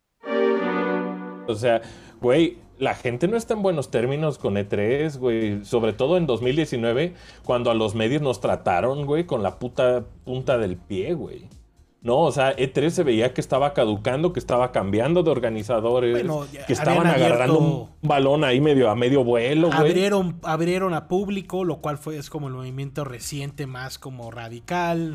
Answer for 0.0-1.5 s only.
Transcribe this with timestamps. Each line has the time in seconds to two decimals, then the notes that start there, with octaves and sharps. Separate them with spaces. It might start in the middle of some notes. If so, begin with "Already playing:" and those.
0.25 A#3 C#4 G4 A#4 D5
0.58 F#3 B3 D4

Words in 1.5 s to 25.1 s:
O sea, güey, la gente no está en buenos términos con E3, güey. Sobre todo en 2019, cuando a los medios nos trataron, güey, con la puta punta del pie, güey. No, o sea, E3 se veía que estaba caducando, que estaba cambiando de organizadores, Bueno, ya que estaban agarrando un balón ahí medio a medio vuelo, güey. abrieron, abrieron a público, lo cual fue es como el movimiento reciente más como radical,